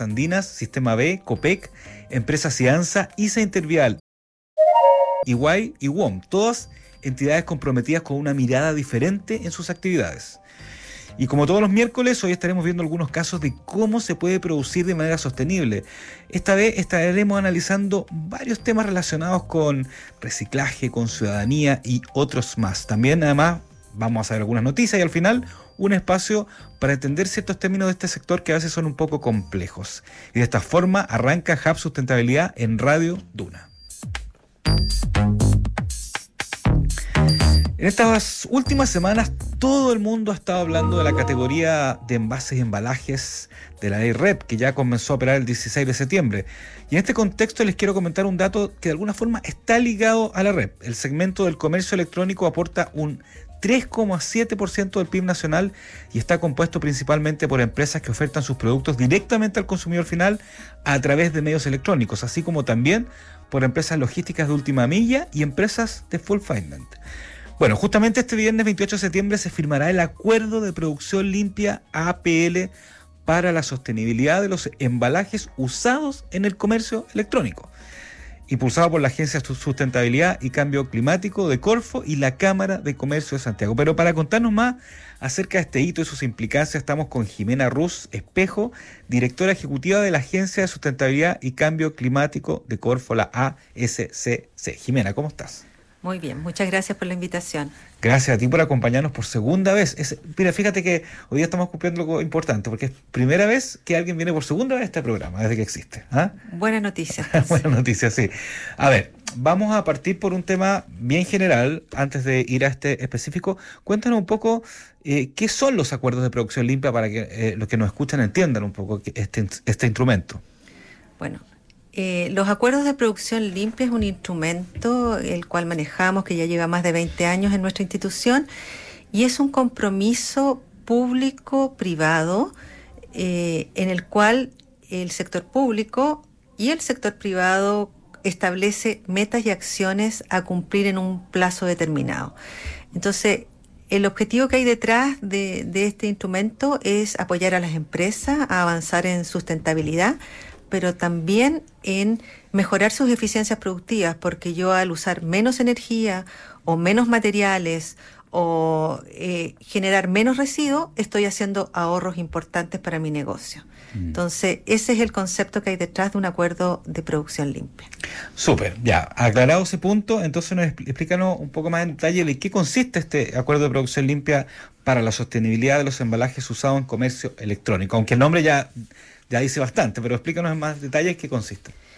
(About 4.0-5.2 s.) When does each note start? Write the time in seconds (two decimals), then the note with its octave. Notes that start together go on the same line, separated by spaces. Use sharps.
4.58 D#5
4.66 F5
4.74 A#5
4.82 C#5